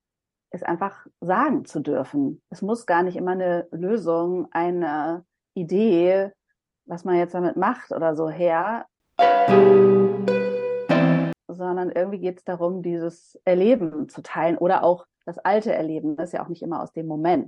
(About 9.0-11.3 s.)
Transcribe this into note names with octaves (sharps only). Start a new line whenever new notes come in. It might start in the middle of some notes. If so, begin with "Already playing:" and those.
B4 C#5 F5
B2 G3 G4 G#4
B4
E3 B3 C4 E4 D5 D#5